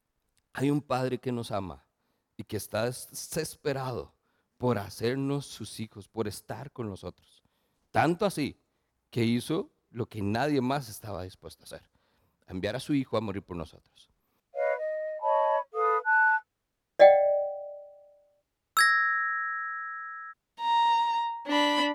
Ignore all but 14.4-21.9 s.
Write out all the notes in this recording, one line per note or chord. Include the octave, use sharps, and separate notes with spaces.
B4 C#5 D#5 F5
D#5
C#5 D#5 A5 B5
A4 B4 F5 D#6
A5 F#6
D5 D#5 F#5 G5
E6 G#6 A#6
A#5
D4 B5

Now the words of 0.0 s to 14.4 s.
Hay un Padre que nos ama y que está desesperado por hacernos sus hijos, por estar con nosotros. Tanto así que hizo lo que nadie más estaba dispuesto a hacer, enviar a su hijo a morir por nosotros.